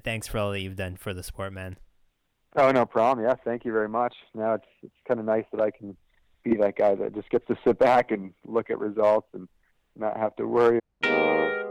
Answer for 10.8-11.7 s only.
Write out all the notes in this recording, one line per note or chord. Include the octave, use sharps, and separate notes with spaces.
D#2 G#3 B3 G4 A#4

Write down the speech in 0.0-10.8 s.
thanks for all that you've done for the sport, man. Oh, no problem. Yeah, thank you very much. Now it's it's kind of nice that I can be that guy that just gets to sit back and look at results and not have to worry